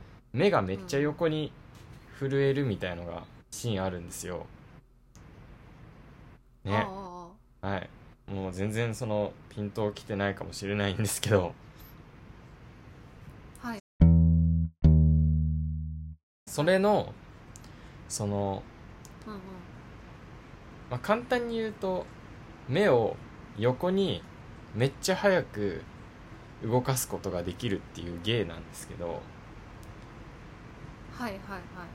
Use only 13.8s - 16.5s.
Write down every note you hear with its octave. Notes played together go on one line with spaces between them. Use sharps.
E2
D#2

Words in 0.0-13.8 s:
目がめっちゃ横に震えるみたいのがシーンあるんですよ。ね。あはい。もう全然そのピントを来てないかもしれないんですけど。あはい。